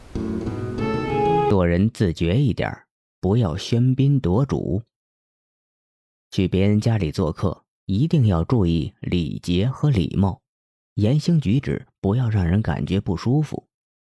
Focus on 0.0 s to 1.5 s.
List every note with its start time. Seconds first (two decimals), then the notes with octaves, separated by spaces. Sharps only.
0.15 F#2 A2
0.41 A2
0.46 G#2 B2
0.78 A2 C#3 A4
0.94 B2 D#3
1.09 A2 C#3 G#4
1.25 C#3 E3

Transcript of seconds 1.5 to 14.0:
做人自觉一点儿，不要喧宾夺主。去别人家里做客，一定要注意礼节和礼貌，言行举止不要让人感觉不舒服，